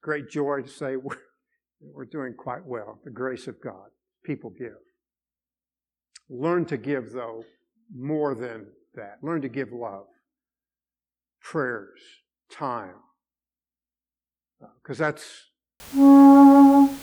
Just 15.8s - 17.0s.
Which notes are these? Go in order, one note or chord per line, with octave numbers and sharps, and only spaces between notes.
C#4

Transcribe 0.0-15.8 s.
great joy to say we're, we're doing quite well. The grace of God. People give. Learn to give, though, more than that. Learn to give love, prayers, time. Because uh, that's